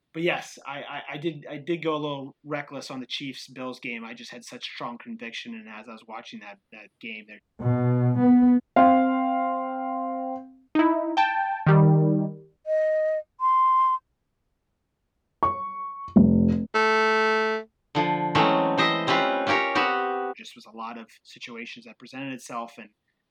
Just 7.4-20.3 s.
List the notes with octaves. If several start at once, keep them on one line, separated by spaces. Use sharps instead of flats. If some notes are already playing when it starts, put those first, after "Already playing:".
B2
B3
C4 F5
D#4 E4
G5 A5
D#3 G3
D#5
C6
C#6
F1
A3
D3 F3
E3 F#3 G#3 A3 C4 C#4
E3 C5 D#5 E5
G3 C4 C#4 F4 B4
C#4 F4 G4 A#4 C#5
B3 C4 F#4 G4